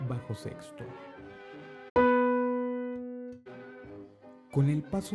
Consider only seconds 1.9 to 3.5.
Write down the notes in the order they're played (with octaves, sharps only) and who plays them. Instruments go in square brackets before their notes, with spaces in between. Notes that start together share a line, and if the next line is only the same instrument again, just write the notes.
[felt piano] B3 [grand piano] B4